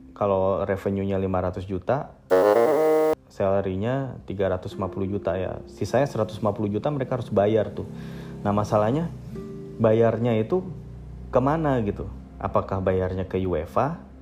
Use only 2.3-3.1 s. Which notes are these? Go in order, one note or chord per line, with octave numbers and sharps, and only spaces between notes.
F#2
G#2
A#2
D#3
C#3
D#3